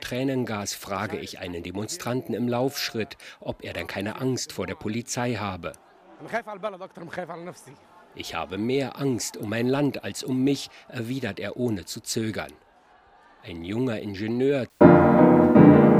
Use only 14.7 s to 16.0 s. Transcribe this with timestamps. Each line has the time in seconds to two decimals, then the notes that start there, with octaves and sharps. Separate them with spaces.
14.81 F#1 F2 D3 D4 F4
15.18 B3 D#4
15.55 F#1 F2 D3 G#3 B3
15.73 A#3 D4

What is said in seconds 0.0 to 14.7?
Tränengas frage ich einen Demonstranten im Laufschritt, ob er denn keine Angst vor der Polizei habe. Ich habe mehr Angst um mein Land als um mich, erwidert er ohne zu zögern. Ein junger Ingenieur